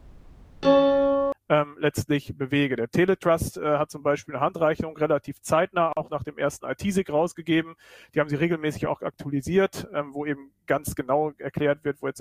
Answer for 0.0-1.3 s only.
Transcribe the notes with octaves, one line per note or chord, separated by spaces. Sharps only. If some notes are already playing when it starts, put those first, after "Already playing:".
C#4 A5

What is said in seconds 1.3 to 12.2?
ähm, letztlich bewege. Der Teletrust äh, hat zum Beispiel eine Handreichung relativ zeitnah auch nach dem ersten IT-SIG rausgegeben. Die haben sie regelmäßig auch aktualisiert, ähm, wo eben ganz genau erklärt wird, wo jetzt